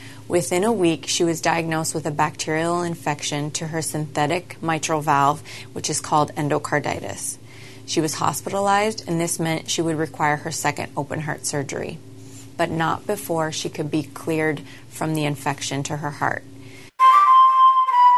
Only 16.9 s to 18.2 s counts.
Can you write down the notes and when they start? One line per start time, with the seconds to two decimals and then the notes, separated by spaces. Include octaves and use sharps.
17.00 C6
17.13 D6
17.26 C6
17.87 C6
17.92 B5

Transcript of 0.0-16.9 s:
Within a week, she was diagnosed with a bacterial infection to her synthetic mitral valve, which is called endocarditis. She was hospitalized, and this meant she would require her second open heart surgery. but not before she could be cleared from the infection to her heart.